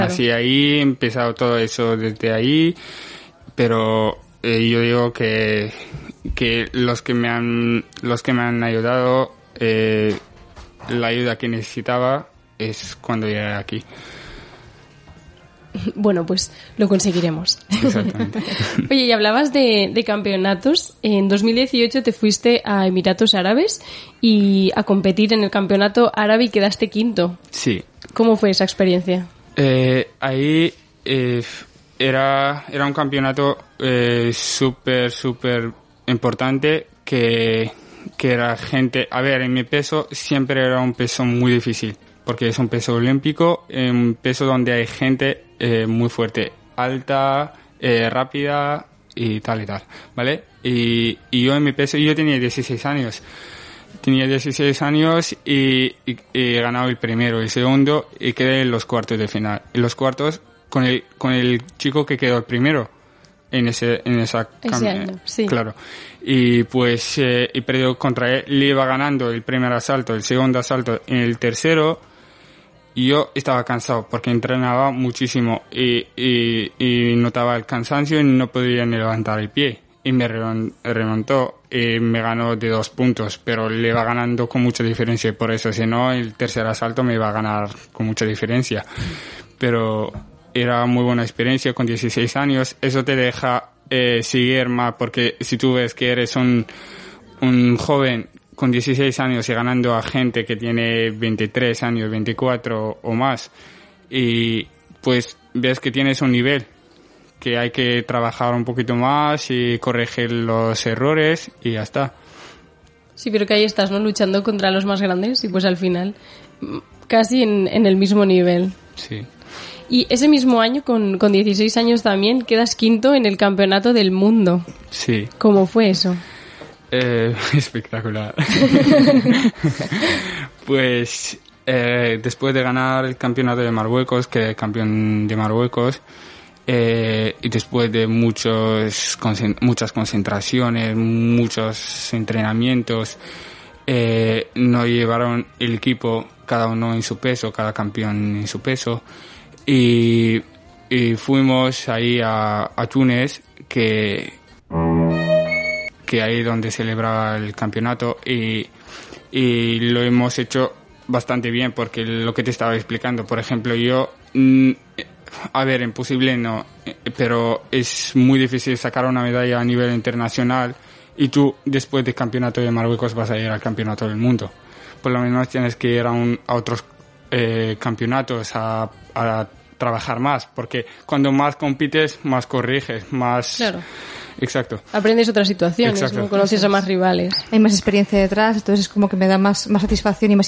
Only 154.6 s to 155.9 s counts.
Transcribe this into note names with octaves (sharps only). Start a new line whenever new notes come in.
E2
D#5
C#7